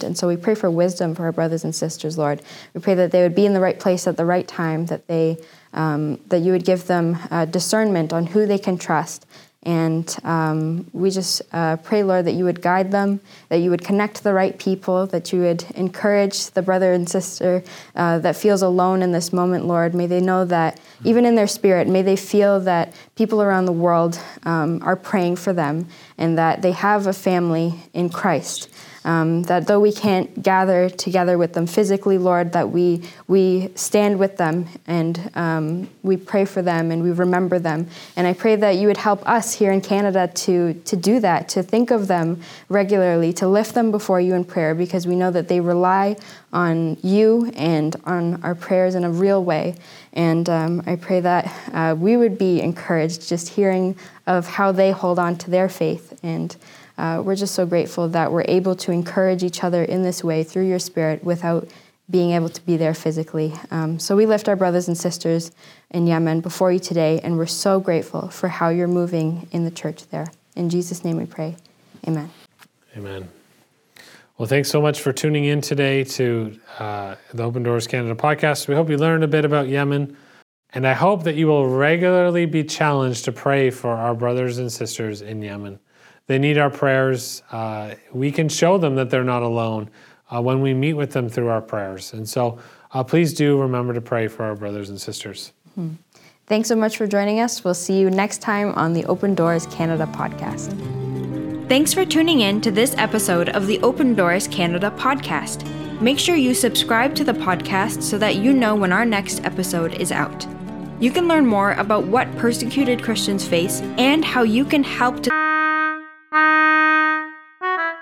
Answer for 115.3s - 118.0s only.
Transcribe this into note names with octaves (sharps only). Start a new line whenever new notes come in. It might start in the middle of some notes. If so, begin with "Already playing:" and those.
Already playing: D#4
D#4
F#4
E4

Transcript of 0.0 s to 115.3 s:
And so we pray for wisdom for our brothers and sisters, Lord. We pray that they would be in the right place at the right time, that they um, that you would give them uh, discernment on who they can trust, and um, we just uh, pray, Lord, that you would guide them, that you would connect the right people, that you would encourage the brother and sister uh, that feels alone in this moment, Lord. May they know that, even in their spirit, may they feel that people around the world um, are praying for them and that they have a family in Christ. Um, that though we can't gather together with them physically, Lord, that we we stand with them and um, we pray for them and we remember them. And I pray that you would help us here in Canada to to do that, to think of them regularly, to lift them before you in prayer, because we know that they rely on you and on our prayers in a real way. And um, I pray that uh, we would be encouraged just hearing of how they hold on to their faith. And uh, we're just so grateful that we're able to encourage each other in this way through your Spirit without being able to be there physically. Um, so we lift our brothers and sisters in Yemen before you today, and we're so grateful for how you're moving in the church there. In Jesus' name we pray. Amen. Amen. Well, thanks so much for tuning in today to uh, the Open Doors Canada podcast. We hope you learned a bit about Yemen, and I hope that you will regularly be challenged to pray for our brothers and sisters in Yemen. They need our prayers. Uh, we can show them that they're not alone uh, when we meet with them through our prayers. And so uh, please do remember to pray for our brothers and sisters. Hmm. Thanks so much for joining us. We'll see you next time on the Open Doors Canada podcast. Thanks for tuning in to this episode of the Open Doors Canada podcast. Make sure you subscribe to the podcast so that you know when our next episode is out. You can learn more about what persecuted Christians face and how you can help to